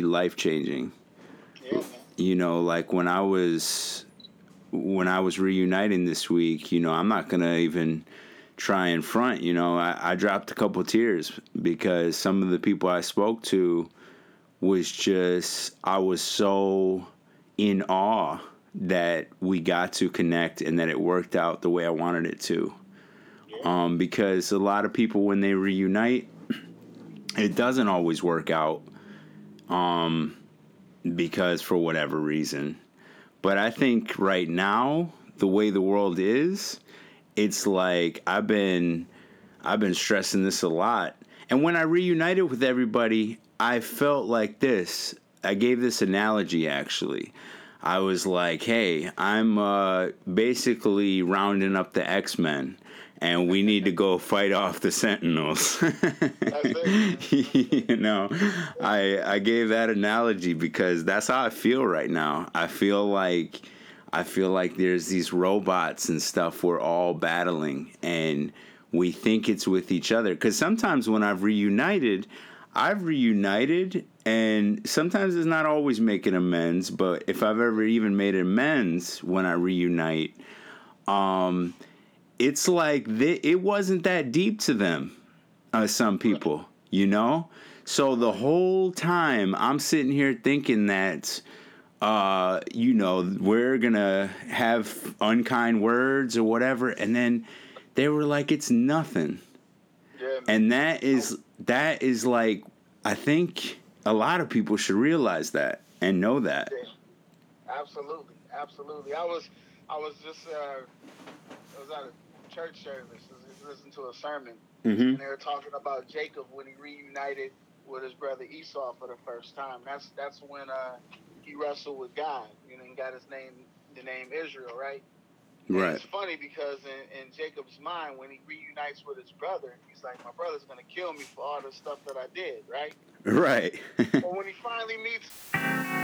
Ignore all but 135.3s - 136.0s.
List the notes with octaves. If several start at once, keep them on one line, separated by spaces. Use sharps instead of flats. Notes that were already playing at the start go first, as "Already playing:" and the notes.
D#3 F#3 A3 C4 G4
F#4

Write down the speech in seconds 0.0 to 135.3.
life changing. Yeah. You know, like when I was when I was reuniting this week, you know, I'm not gonna even try and front, you know, I, I dropped a couple tears because some of the people I spoke to was just I was so in awe that we got to connect and that it worked out the way I wanted it to. Um, because a lot of people when they reunite, it doesn't always work out. Um, because for whatever reason. But I think right now, the way the world is, it's like I've been I've been stressing this a lot. And when I reunited with everybody, I felt like this. I gave this analogy actually. I was like, "Hey, I'm uh, basically rounding up the X Men, and we need to go fight off the Sentinels." you know, I I gave that analogy because that's how I feel right now. I feel like I feel like there's these robots and stuff we're all battling, and we think it's with each other. Because sometimes when I've reunited, I've reunited, and sometimes it's not always making amends. But if I've ever even made amends when I reunite, um, it's like it wasn't that deep to them. Uh, some people, you know. So the whole time I'm sitting here thinking that uh, you know, we're gonna have unkind words or whatever, and then they were like, "It's nothing." Yeah, and that is that is like I think a lot of people should realize that and know that. Absolutely, absolutely. I was, I was just, uh, I was at a church service, just listening to a sermon, hmm and they were talking about Jacob when he reunited with his brother Esau for the first time. That's that's when uh, he wrestled with God, you know, and got his name, the name Israel, right? And Right. It's funny because in, in Jacob's mind, when he reunites with his brother, he's like, my brother's gonna kill me for all the stuff that I did, right? Right. But when he finally meets